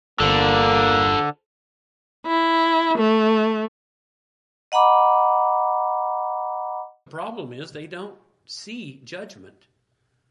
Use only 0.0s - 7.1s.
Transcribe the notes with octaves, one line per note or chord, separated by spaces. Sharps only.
G1 D3 A#3 A4 C5
E4
A3
D#5 F#5 A#5 B5 D6